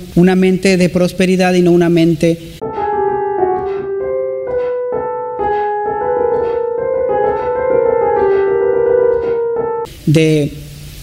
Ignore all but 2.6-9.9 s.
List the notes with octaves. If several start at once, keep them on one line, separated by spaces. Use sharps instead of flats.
A4
G#4
G4
G4
F#4
G4
G4
C5
B4
A4
G#4
A4
B4
A#4
A4
A#4
B4
C5
B4
G#4
A4
B4
C5
A#4
A4
G#4
G4
A4
A#4
B4
A#4
B4
A#4
B4
A#4
A4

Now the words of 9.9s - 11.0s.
de,